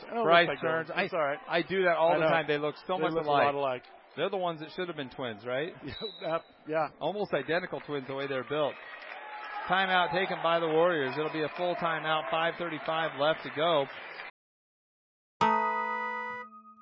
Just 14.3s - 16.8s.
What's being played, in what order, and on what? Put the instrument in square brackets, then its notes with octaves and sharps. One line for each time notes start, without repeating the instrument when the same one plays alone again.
[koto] A3 [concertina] B4 [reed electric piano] A#5 [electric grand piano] D#6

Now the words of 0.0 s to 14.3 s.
I know it Bryce like Stearns. I, all right. I do that all the time. They look so they much look alike. a lot alike. They're the ones that should have been twins, right? yeah. Almost identical twins the way they're built. Timeout taken by the Warriors. It'll be a full timeout. 5:35 left to go.